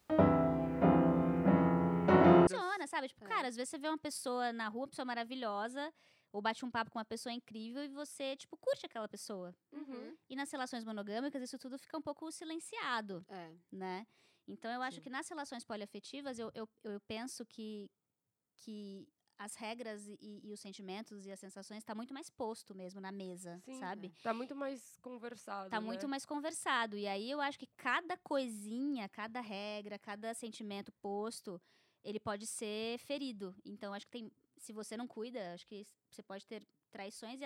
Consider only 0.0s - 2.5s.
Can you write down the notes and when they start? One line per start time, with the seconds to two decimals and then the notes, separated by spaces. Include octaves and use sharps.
0.10 D#4
0.18 D2 C3 E3 E4
0.82 D2 C3 E3 F3 F4
1.45 F2 C#3 E3
2.08 F2 C#3 E3 F#3 F#4
2.20 E4
2.24 F3 F4